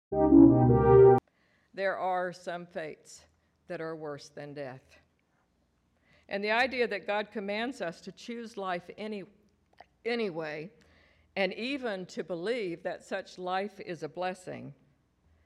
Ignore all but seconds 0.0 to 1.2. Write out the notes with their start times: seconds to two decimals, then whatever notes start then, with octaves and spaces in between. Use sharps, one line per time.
0.11 C#2 D#4 G4
0.31 C#4 E4
0.37 B2
0.49 D#4 G4
0.62 C#2
0.69 G4 A#4
0.87 B2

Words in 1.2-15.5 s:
There are some fates that are worse than death. And the idea that God commands us to choose life any, anyway, and even to believe that such life is a blessing,